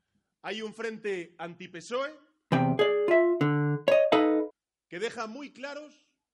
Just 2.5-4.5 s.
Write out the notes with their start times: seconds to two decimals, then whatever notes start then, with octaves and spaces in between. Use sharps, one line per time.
2.52 E2 C3 G5
2.79 G#4 D5
3.08 F4 E5
3.41 D3
3.88 C#5 D#5
4.12 D#4 A4 B4 D#5 F5